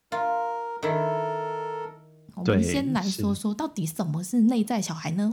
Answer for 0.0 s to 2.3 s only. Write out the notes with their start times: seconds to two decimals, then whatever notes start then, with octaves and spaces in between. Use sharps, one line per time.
0.12 F4 A#4
0.83 D#3 E4 A4 A#4